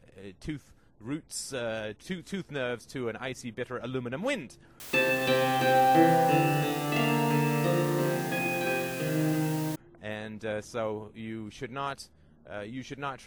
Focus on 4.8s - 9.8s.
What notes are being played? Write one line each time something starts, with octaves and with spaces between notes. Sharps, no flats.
C3 A5
C3 G5
C3 G5
E3
D3
D3
A#3 E5 F5
D3
F3 A#5
C3
F3 G#5
C3 G5 G#5
D#3
D#3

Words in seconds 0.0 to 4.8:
tooth roots, uh, to- tooth nerves to an icy, bitter aluminum wind.